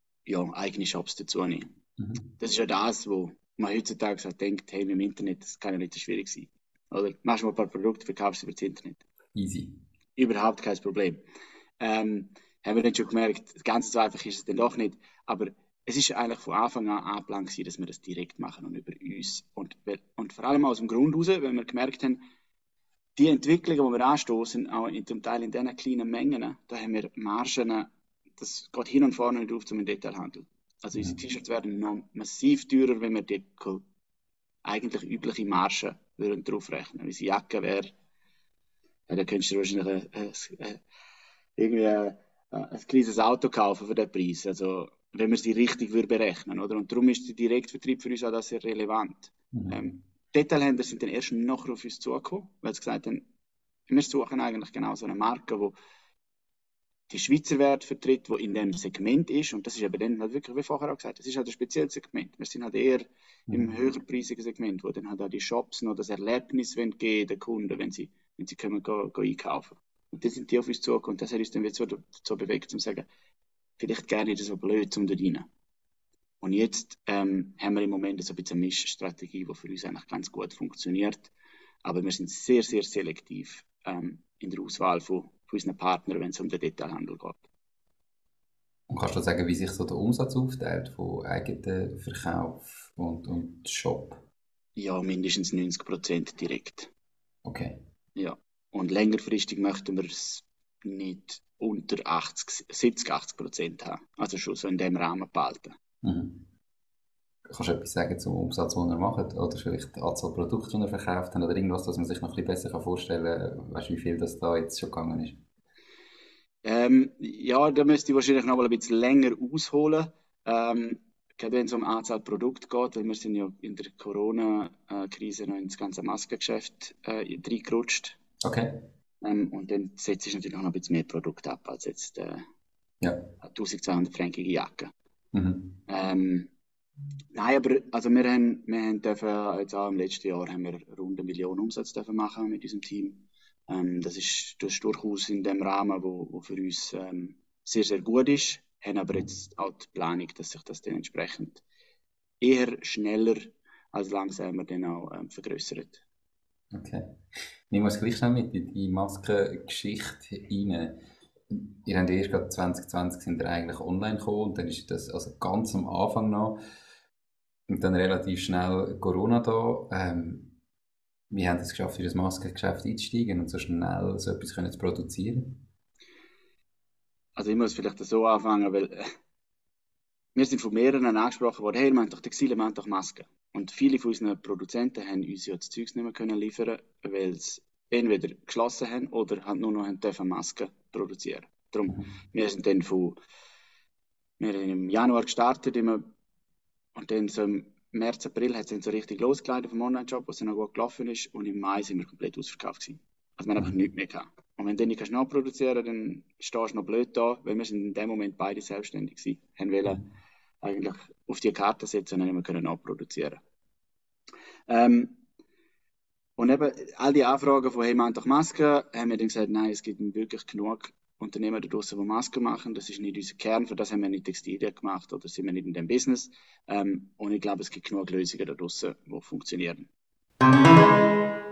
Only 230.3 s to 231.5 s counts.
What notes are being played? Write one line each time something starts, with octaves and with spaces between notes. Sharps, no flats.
C3
C#4
E3
G#3